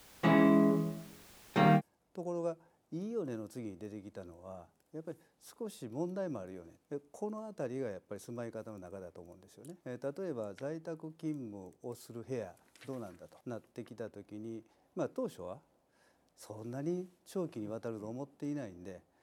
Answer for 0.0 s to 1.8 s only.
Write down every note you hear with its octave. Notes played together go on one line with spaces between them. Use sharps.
E3 G#3 C#4 E4
D#3 G3 A#3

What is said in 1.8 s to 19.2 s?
ところがいいよねの次に出てきたのはやっぱり少し問題もあるよねこの辺りがやっぱり住まい方の中だと思うんですよね。例えば在宅勤務をする部屋どうなんだとなってきた時に、まあ、当初はそんなに長期にわたると思っていないんで